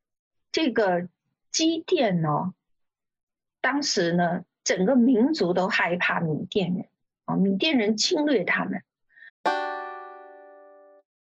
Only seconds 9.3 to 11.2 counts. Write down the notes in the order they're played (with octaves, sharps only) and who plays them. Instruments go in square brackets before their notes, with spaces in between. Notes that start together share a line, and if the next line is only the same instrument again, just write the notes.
[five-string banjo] D4 F#4 G4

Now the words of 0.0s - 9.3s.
这个基甸呢，当时呢，整个民族都害怕米甸人啊，米甸人侵略他们，